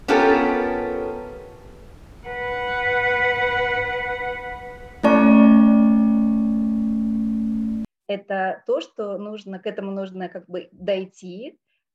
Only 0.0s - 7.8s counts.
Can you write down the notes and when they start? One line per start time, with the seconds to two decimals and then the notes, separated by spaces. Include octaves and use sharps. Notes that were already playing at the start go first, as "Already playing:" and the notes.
0.08 B3 C#4 F4 G4 A4 A#4
2.27 B4 F#5
5.03 A3 C#4 E4 D5 A5 C#6